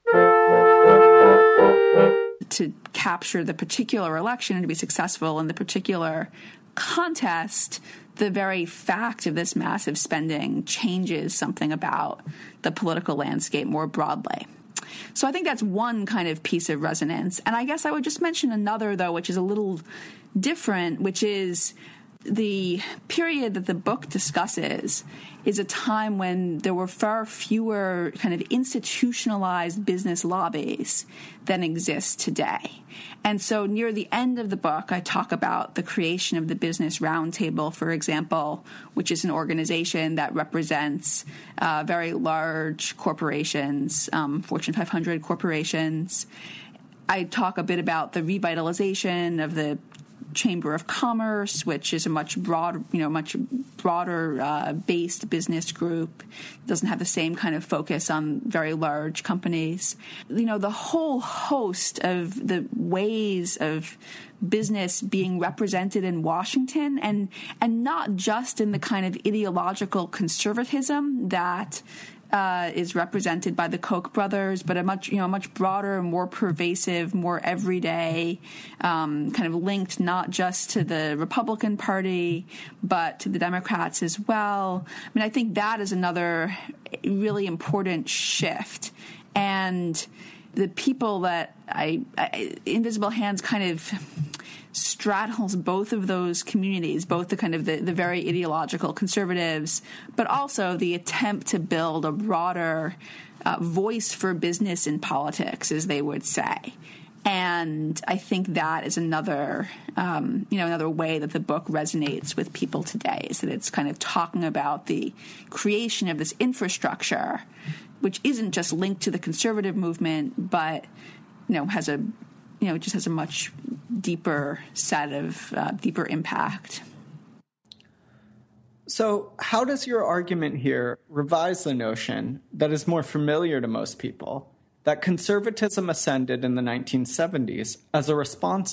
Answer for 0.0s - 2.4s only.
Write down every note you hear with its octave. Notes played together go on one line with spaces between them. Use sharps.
A#4
A#2 F3 F4 A4
A#2 F3
E2 E3 G3
E2 E3 G3
E2 E3 G3 G4 A#4
E2 E3 G3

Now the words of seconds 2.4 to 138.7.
to capture the particular election and to be successful in the particular contest, the very fact of this massive spending changes something about the political landscape more broadly. So I think that's one kind of piece of resonance. And I guess I would just mention another, though, which is a little different, which is the period that the book discusses is a time when there were far fewer kind of institutionalized business lobbies than exist today. And so near the end of the book, I talk about the creation of the Business Roundtable, for example, which is an organization that represents uh, very large corporations, um, Fortune 500 corporations. I talk a bit about the revitalization of the Chamber of Commerce, which is a much broad, you know, much broader uh, based business group. It doesn't have the same kind of focus on very large companies. You know, the whole host of the ways of business being represented in Washington and and not just in the kind of ideological conservatism that uh, is represented by the Koch brothers, but a much you know much broader, more pervasive, more everyday, um, kind of linked not just to the Republican Party but to the Democrats as well. I mean, I think that is another really important shift, and the people that I, I Invisible Hands kind of straddles both of those communities, both the kind of the, the very ideological conservatives, but also the attempt to build a broader uh, voice for business in politics, as they would say. And I think that is another, um, you know, another way that the book resonates with people today is that it's kind of talking about the creation of this infrastructure, which isn't just linked to the conservative movement, but you know has a you know, it just has a much deeper set of uh, deeper impact. So, how does your argument here revise the notion that is more familiar to most people that conservatism ascended in the 1970s as a response